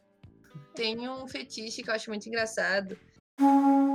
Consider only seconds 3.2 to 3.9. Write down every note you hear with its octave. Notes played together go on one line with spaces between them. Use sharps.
C#4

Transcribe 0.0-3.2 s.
Tem um fetiche que eu acho muito engraçado,